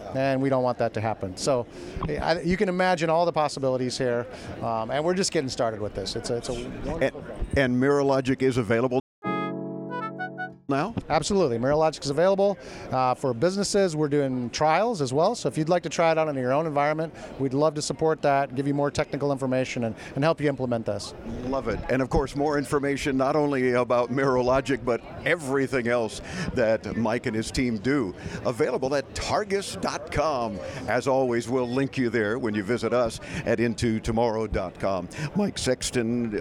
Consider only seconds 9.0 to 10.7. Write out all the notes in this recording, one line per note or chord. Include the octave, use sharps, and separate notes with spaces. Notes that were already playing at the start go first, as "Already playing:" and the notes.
C#3 F#3 A3 E4 G#4
B4
A4
F#5
F#5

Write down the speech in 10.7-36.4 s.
now. Absolutely, MirrorLogic is available uh, for businesses. We're doing trials as well. So if you'd like to try it out in your own environment, we'd love to support that, give you more technical information, and, and help you implement this. Love it. And of course, more information not only about MirrorLogic, but everything else that Mike and his team do. Available at Targus.com. As always, we'll link you there when you visit us at IntoTomorrow.com. Mike Sexton,